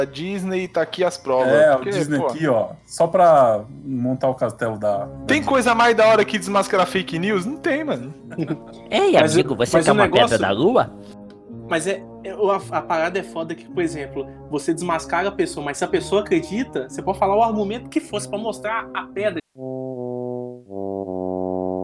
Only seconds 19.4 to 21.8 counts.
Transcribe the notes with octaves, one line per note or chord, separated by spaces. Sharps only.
C3
B2
G2
F#2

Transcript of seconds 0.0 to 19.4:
Disney, tá aqui as provas. É, Porque, o Disney pô, aqui, ó. Só pra montar o castelo da. Tem coisa mais da hora que desmascarar fake news? Não tem, mano. Ei, Mas amigo, você mas quer uma negócio- pedra da lua? Mas é- a, a parada é foda que, por exemplo, você desmascara a pessoa, mas se a pessoa acredita, você pode falar o argumento que fosse pra mostrar a pedra